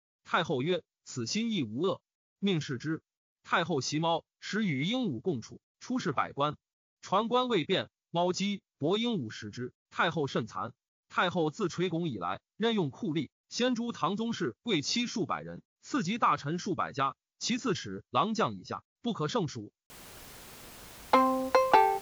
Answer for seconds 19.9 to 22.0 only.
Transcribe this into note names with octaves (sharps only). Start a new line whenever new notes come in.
C4 C5
C5
G4 A4